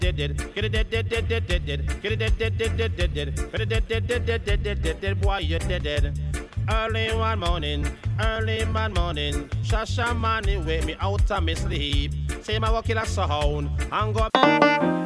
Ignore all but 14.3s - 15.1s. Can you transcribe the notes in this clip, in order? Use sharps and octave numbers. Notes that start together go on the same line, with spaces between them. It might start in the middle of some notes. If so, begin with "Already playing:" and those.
C4
D#3 A#3 D4 D#4
D4
F3 C4 D#4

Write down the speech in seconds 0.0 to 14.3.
dead dead. You're dead dead dead dead dead dead. You're dead dead dead dead dead dead. You're dead dead dead dead dead dead dead dead. Boy, you're dead dead. Early one morning, early one morning, Shashamane wake me out of me sleep. Say my walk in a sound and go